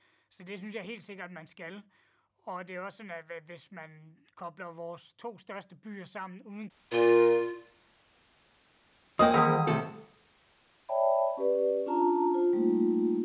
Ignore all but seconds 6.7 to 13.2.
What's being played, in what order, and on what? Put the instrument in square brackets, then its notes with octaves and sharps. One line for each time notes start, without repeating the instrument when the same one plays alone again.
[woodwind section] A#2 [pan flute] F4
[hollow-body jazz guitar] F3 A#3 C#4 [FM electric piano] D#5 G5 [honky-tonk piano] D#6
[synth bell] D#3 E3 G3
[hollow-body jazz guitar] A2 C3 A4
[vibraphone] C#5 D5 E5 G5 A5 B5
C#4 G4 B4 D5
C#4 D4 F4 A5 A#5
F4 C5
G3 A3 A#3 D#4 F4